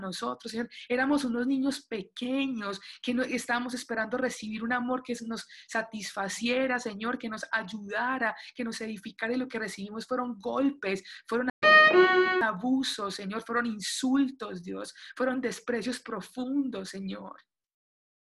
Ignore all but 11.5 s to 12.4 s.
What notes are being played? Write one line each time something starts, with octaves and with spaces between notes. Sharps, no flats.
D#5
F#4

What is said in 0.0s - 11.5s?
nosotros. Señor. Éramos unos niños pequeños que estábamos esperando recibir un amor que nos satisfaciera, Señor, que nos ayudara, que nos edificara y lo que recibimos fueron golpes, fueron